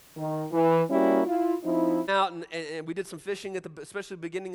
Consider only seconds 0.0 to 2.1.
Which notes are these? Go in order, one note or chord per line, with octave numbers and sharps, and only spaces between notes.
D#3
E3
G3 A#3 C#4 E4 F#4
E4 F4
F3 C4 D#4 E4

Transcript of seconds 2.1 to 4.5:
out and, and, and, we did some fishing at the especially the beginning